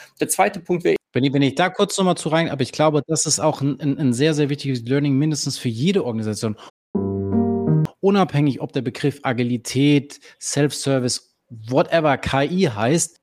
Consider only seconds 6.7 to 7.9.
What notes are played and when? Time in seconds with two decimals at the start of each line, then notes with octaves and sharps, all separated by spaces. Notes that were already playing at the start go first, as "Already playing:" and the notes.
6.95 G2
7.31 G3 A#3
7.67 D#3